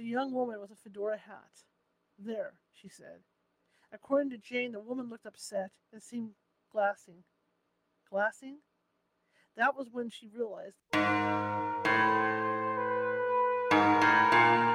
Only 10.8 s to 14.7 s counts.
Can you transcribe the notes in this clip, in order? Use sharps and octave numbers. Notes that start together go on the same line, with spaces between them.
G#2 A#4
A2 C5
B4
G#2 A#4
A2
A#2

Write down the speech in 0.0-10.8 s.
young woman with a fedora hat. There, she said, According to Jane, the woman looked upset and seemed glassing. Glassing? That was when she realized